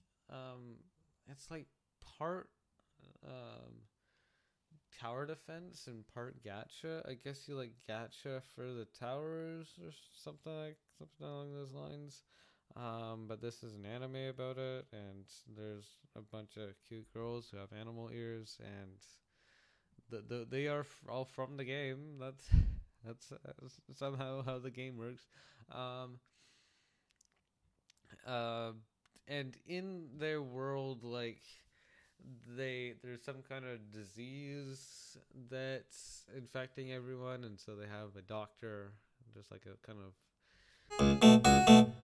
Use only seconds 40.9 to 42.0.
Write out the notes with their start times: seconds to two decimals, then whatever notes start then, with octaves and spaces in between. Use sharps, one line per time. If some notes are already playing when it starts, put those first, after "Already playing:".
Already playing: G#4
40.99 C#2
41.22 B2 A3
41.45 C#2 F#4
41.67 B2 A3